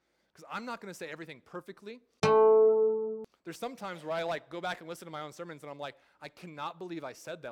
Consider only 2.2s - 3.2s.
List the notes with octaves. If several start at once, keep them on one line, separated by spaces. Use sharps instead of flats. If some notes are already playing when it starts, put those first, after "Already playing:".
A3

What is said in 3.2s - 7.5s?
There's sometimes where I like go back and listen to my own sermons and I'm like, I cannot believe I said that.